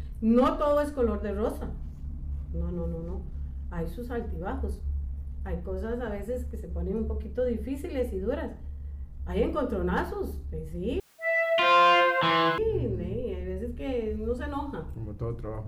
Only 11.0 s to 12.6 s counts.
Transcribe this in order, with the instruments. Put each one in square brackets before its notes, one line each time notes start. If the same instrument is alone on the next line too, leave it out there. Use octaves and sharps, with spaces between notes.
[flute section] E5
[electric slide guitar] F4 [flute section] C5
[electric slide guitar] E3 [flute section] C6